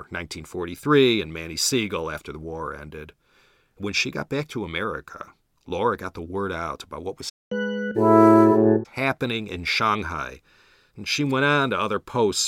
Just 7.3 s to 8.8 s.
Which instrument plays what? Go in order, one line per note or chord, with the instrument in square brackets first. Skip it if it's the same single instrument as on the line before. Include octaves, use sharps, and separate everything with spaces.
[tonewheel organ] G#3 B4 F#6
[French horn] A2 [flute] E4 [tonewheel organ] F#4 G#4 A4
[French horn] A2